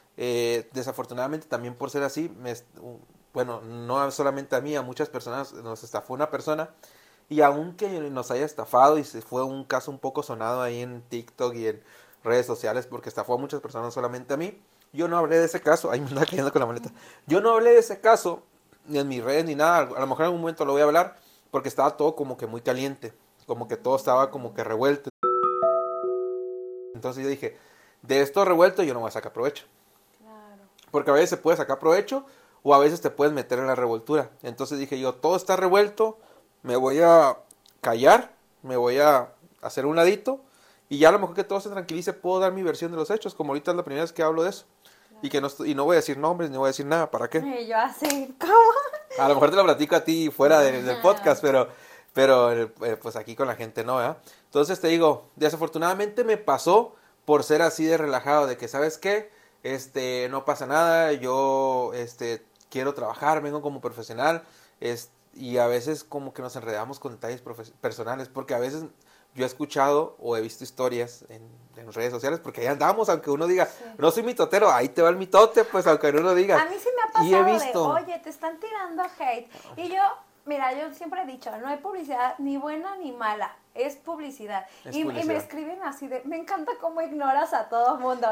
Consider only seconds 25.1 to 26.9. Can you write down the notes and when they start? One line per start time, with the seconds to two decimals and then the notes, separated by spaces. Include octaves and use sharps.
25.23 F#4 B4 E6
25.43 D#6
25.62 E5
26.03 F#4 B4